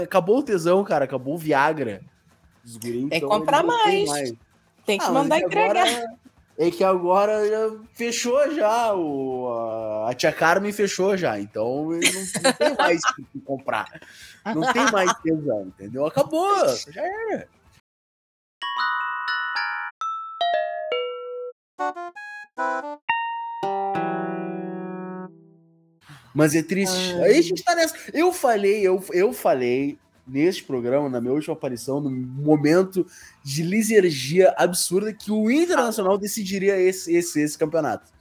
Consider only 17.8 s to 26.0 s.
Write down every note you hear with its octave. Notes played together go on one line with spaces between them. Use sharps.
B5 C#6 G#6 A#6 F#7
B5 C6 D#6 E6 F#6 A#6
E7
E6 F#6 A6 A#6 F#7
G#5 A#5 F6 G#6 A6 D7
E6
F5
D#5
B4
D4 F#4 F#5
F4
G#5
C4 E4 B4
D4
A#5
G3
E3 F#3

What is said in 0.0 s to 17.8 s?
acabou o tesão, cara, acabou o Viagra. Os guri, Tem que então, comprar têm mais. Tem que Ah, mandar é que entregar. agora- é que agora já fechou já o a, a tia Carmen fechou já, então não, não tem mais o que comprar. Não tem mais tesão, entendeu? Acabou, já era.